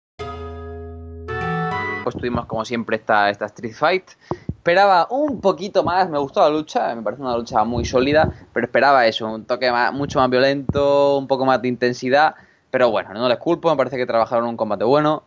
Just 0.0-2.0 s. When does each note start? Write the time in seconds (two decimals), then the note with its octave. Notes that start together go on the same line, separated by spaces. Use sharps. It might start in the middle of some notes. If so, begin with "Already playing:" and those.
0.19 E2 C#3 G#4 F5
1.28 B2 F#4 A4
1.41 E3 G4
1.71 G2 G#3 B5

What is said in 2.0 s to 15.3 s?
Pues tuvimos como siempre esta, esta Street Fight esperaba un poquito más, me gustó la lucha, me parece una lucha muy sólida, pero esperaba eso, un toque más, mucho más violento, un poco más de intensidad, pero bueno, no les culpo, me parece que trabajaron un combate bueno.